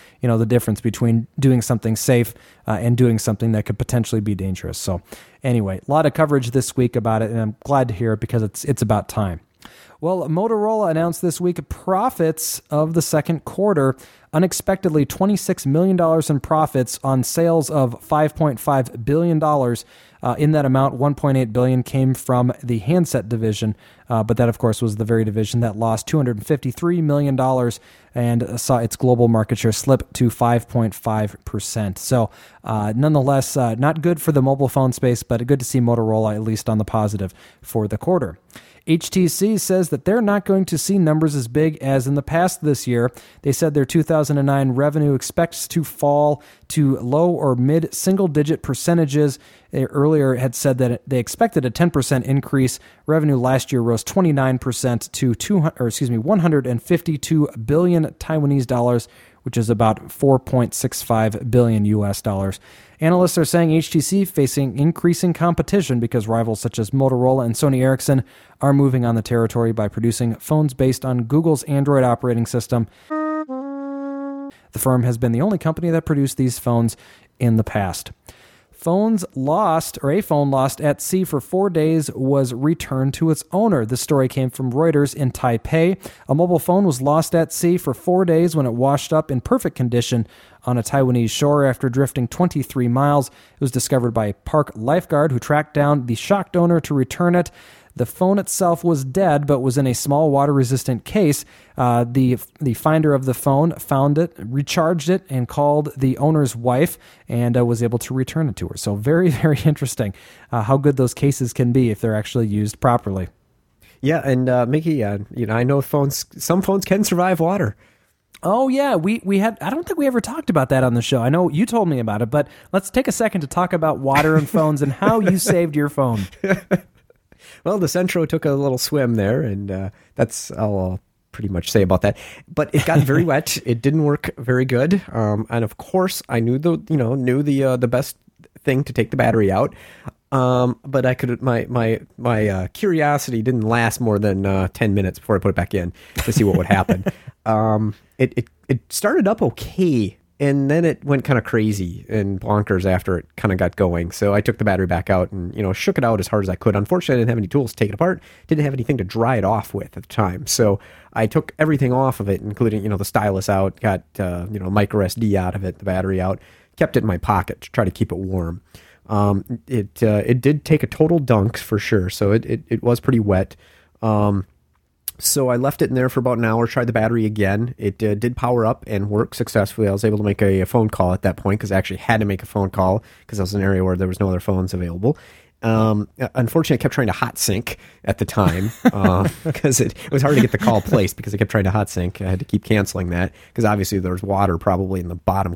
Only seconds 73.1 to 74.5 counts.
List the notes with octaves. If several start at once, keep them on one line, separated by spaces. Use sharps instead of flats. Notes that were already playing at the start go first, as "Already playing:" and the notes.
Already playing: D#4
C4
C#4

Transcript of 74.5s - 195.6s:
The firm has been the only company that produced these phones in the past. Phones lost, or a phone lost at sea for four days, was returned to its owner. This story came from Reuters in Taipei. A mobile phone was lost at sea for four days when it washed up in perfect condition on a Taiwanese shore after drifting 23 miles. It was discovered by a park lifeguard who tracked down the shocked owner to return it. The phone itself was dead, but was in a small water-resistant case. Uh, the the finder of the phone found it, recharged it, and called the owner's wife, and uh, was able to return it to her. So very very interesting uh, how good those cases can be if they're actually used properly. Yeah, and uh, Mickey, uh, you know, I know phones. Some phones can survive water. Oh yeah, we we had. I don't think we ever talked about that on the show. I know you told me about it, but let's take a second to talk about water and phones and how you saved your phone. well, the Centro took a little swim there, and uh, that's all I'll pretty much say about that. But it got very wet. It didn't work very good, um, and of course, I knew the you know knew the uh, the best thing to take the battery out. Um, but I could my my my uh, curiosity didn't last more than uh, ten minutes before I put it back in to see what would happen. um, it, it it started up okay and then it went kind of crazy and bonkers after it kind of got going. So I took the battery back out and you know shook it out as hard as I could. Unfortunately, I didn't have any tools to take it apart. Didn't have anything to dry it off with at the time. So I took everything off of it, including you know the stylus out, got uh, you know micro SD out of it, the battery out, kept it in my pocket to try to keep it warm. Um, it uh, it did take a total dunk for sure. So it it, it was pretty wet. Um, so I left it in there for about an hour, tried the battery again. It uh, did power up and work successfully. I was able to make a, a phone call at that point because I actually had to make a phone call because I was in an area where there was no other phones available. Um, unfortunately, I kept trying to hot sync at the time because uh, it, it, was hard to get the call placed because I kept trying to hot sync. I had to keep canceling that because obviously there was water probably in the bottom